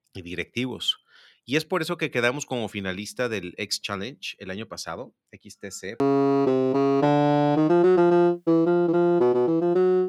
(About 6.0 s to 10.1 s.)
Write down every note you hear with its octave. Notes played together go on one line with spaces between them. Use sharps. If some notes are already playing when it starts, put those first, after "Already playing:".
Already playing: C#3
C3
C#3
D3
D#3
F3
F#3
F3
F3
E3
F3
E3
F3
B2
B2
E3
F3
F#3